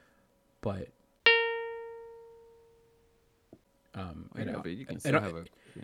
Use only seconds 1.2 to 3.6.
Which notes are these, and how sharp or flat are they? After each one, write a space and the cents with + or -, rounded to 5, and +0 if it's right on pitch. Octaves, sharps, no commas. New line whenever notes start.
A#4 -20